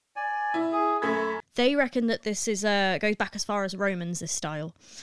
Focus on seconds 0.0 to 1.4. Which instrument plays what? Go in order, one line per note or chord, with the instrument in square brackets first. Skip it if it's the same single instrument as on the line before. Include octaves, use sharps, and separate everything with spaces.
[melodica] D5 G#5
[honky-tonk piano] E4
[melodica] G#4
[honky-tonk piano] F#2 A3 G#6 [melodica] B5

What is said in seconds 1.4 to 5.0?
They reckon that this is uh, goes back as far as Romans. This style.